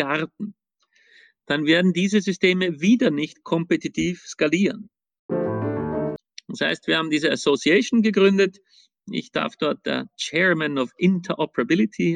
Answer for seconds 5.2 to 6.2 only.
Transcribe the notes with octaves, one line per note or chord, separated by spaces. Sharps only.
D3 F3 A3
A2
A3 D4
D#2
D3 A3 D#4